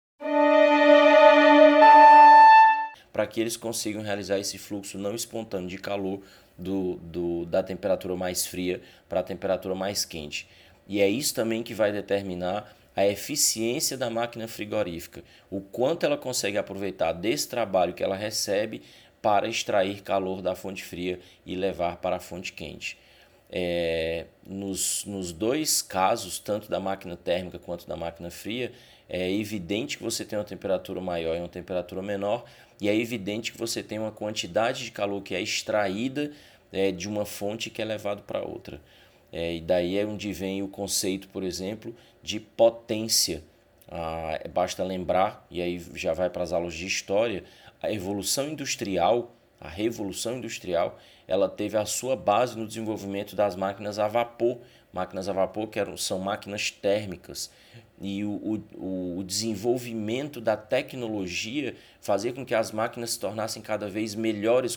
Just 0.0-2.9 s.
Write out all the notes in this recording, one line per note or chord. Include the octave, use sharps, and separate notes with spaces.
D4 D#5
A5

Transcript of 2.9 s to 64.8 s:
para que eles consigam realizar esse fluxo não espontâneo de calor do, do, da temperatura mais fria para a temperatura mais quente. E é isso também que vai determinar a eficiência da máquina frigorífica, o quanto ela consegue aproveitar desse trabalho que ela recebe para extrair calor da fonte fria e levar para a fonte quente. É, nos, nos dois casos, tanto da máquina térmica quanto da máquina fria, é evidente que você tem uma temperatura maior e uma temperatura menor, e é evidente que você tem uma quantidade de calor que é extraída é, de uma fonte que é levado para outra. É, e daí é onde vem o conceito, por exemplo, de potência. Ah, basta lembrar, e aí já vai para as aulas de história, a evolução industrial a revolução industrial, ela teve a sua base no desenvolvimento das máquinas a vapor, máquinas a vapor que eram, são máquinas térmicas. E o, o, o desenvolvimento da tecnologia fazia com que as máquinas se tornassem cada vez melhores.